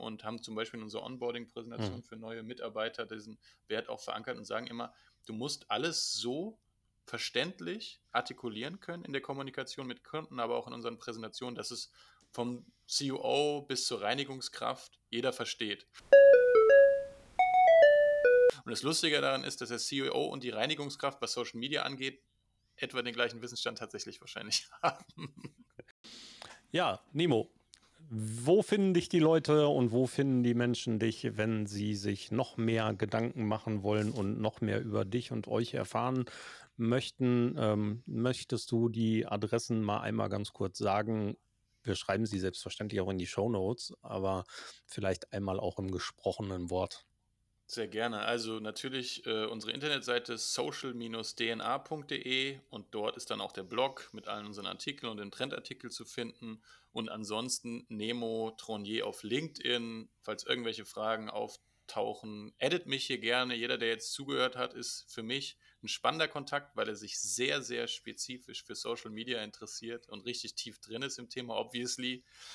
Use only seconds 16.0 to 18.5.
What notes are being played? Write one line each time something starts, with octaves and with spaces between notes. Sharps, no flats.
C#5
B4
A4
C#5
F#5
F#5
E5
D5
B4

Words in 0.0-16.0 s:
und haben zum Beispiel in unserer Onboarding-Präsentation mhm. für neue Mitarbeiter diesen Wert auch verankert und sagen immer, du musst alles so verständlich artikulieren können in der Kommunikation mit Kunden, aber auch in unseren Präsentationen, dass es vom CEO bis zur Reinigungskraft jeder versteht.